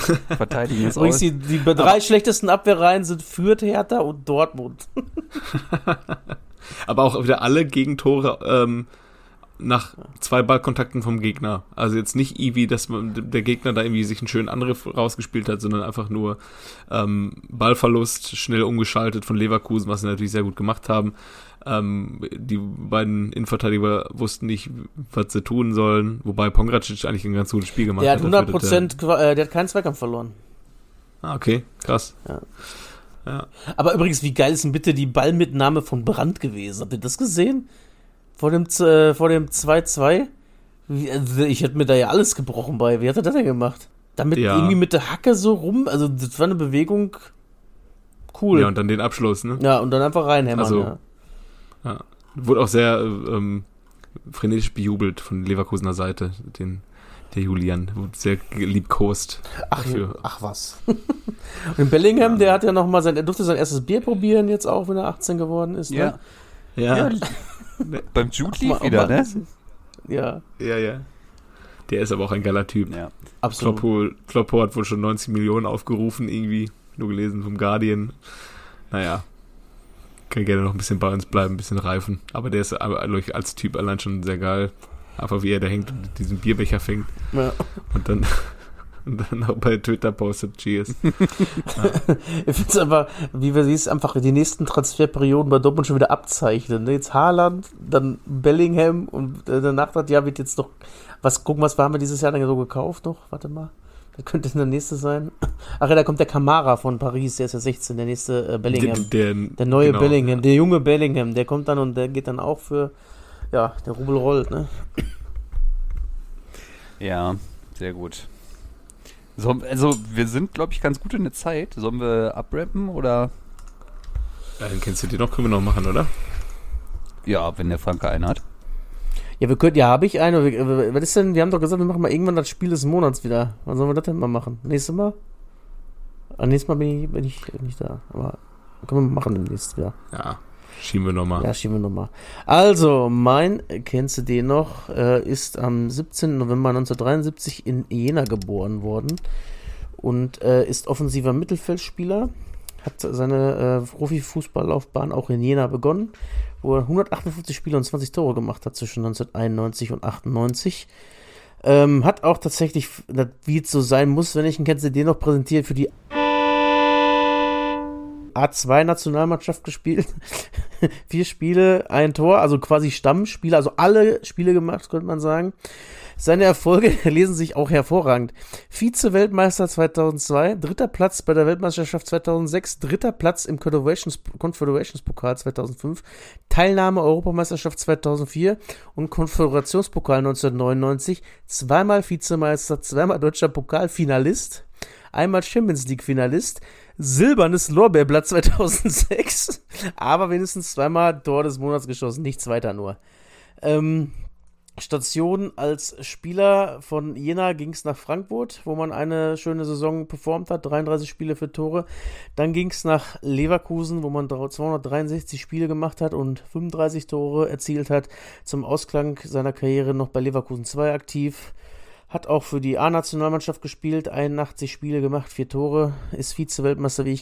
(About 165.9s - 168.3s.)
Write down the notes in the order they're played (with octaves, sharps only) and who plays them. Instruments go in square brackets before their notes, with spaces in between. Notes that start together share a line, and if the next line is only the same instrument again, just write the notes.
[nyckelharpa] D4 B4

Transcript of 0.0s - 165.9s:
Verteidigen jetzt Übrigens, die, die drei schlechtesten Abwehrreihen sind Fürth, Hertha und Dortmund. Aber auch wieder alle Gegentore ähm, nach zwei Ballkontakten vom Gegner. Also jetzt nicht irgendwie, dass man, der Gegner da irgendwie sich einen schönen Angriff rausgespielt hat, sondern einfach nur ähm, Ballverlust, schnell umgeschaltet von Leverkusen, was sie natürlich sehr gut gemacht haben. Ähm, die beiden Innenverteidiger wussten nicht, was sie tun sollen, wobei Pongracic eigentlich ein ganz gutes Spiel gemacht Der hat hat. 100 Prozent, äh, der hat keinen Zweikampf verloren. Ah, okay, krass. Ja. Ja. Aber übrigens, wie geil ist denn bitte die Ballmitnahme von Brandt gewesen? Habt ihr das gesehen? Vor dem, Z- äh, vor dem 2-2? Wie- also Ich hätte mir da ja alles gebrochen bei. Wie hat er das denn gemacht? Damit Ja. irgendwie mit der Hacke so rum. Also, das war eine Bewegung. Cool. Ja, Ja, und dann den Abschluss, ne? und dann einfach reinhämmern. Also, ja. Wurde auch sehr äh, ähm, frenetisch bejubelt von Leverkusener Seite, den, der Julian. Wurde sehr liebkost Ach, dafür. ach was. und Bellingham, der hat ja noch mal sein, er durfte sein erstes Bier probieren jetzt auch, wenn er 18 geworden ist. Ja. Ne? Ja, ja. Beim Jude auch wieder, mal- ne? Ja, ja, ja. Der ist aber auch ein geiler Typ. Ja. absolut. Kloppo, Kloppo hat wohl schon 90 Millionen aufgerufen, irgendwie. Nur gelesen vom Guardian. naja, kann gerne noch ein bisschen bei uns bleiben, ein bisschen reifen. Aber der ist aber als Typ allein schon sehr geil. Einfach wie er da hängt und diesen Bierbecher fängt. Ja. Und dann, und dann auch bei Twitter postet Cheers. Ich finde es einfach, wie wir es einfach die nächsten Transferperioden bei Dortmund schon wieder abzeichnen. ne? Jetzt Haaland, dann Bellingham und danach das Jahr wird jetzt noch, was, gucken, was haben wir dieses Jahr dann so gekauft noch? Warte mal. Könnte der nächste sein. Ach ja, da kommt der Kamara von Paris, der ist ja 16, der nächste äh, Bellingham. Der, Der neue genau. Bellingham, der junge Bellingham, der kommt dann und der geht dann auch für, ja, der Rubel rollt, ne? Ja, sehr gut. So, also, wir sind, glaube ich, ganz gut in der Zeit. Sollen wir abrappen oder? Ja, den kennst du dir noch, können wir noch machen, oder? Ja, wenn der Franke einen hat. Ja, wir könnten, ja, habe ich eine. Wir- Was ist denn, wir haben doch gesagt, wir machen mal irgendwann das Spiel des Monats wieder. Wann sollen wir das denn mal machen? Nächstes Mal? Ah, nächstes Mal bin ich, bin ich nicht da. Aber können wir machen demnächst wieder. Ja, schieben wir nochmal. Ja, schieben wir nochmal. Also, mein, kennst du den noch, äh, ist am 17. November 1973 in Jena geboren worden und äh, ist offensiver Mittelfeldspieler. Hat seine äh, Profifußballlaufbahn auch in Jena begonnen, wo er 158 Spiele und 20 Tore gemacht hat zwischen 1991 und 98. Ähm, hat auch tatsächlich, wie es so sein muss, wenn ich ihn kennst du den noch präsentiert, für die